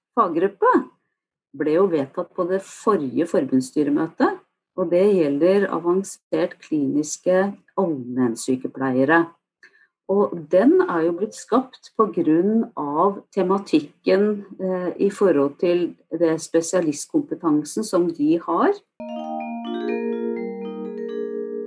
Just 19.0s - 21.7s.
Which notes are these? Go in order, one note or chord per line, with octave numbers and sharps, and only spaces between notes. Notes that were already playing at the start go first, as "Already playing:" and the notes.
Already playing: A#3 D#5
F5
D#4 G5
F5
A#3
D4 F4
G4
G#4
A#3 A#4
F4
G3
A#3 D#4
A#3 G#4
A#4
D4 G#4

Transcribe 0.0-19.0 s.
faggruppe. Ble jo vedtatt på det forrige forbundsstyremøtet. Og det gjelder avansert kliniske allmennsykepleiere. Og den er jo blitt skapt pga. tematikken eh, i forhold til det spesialistkompetansen som de har.